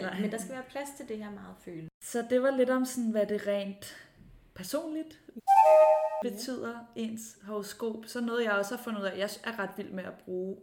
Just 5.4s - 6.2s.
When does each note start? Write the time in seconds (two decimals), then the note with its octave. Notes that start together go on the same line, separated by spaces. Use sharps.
5.48 G5
5.56 A5
5.64 D#5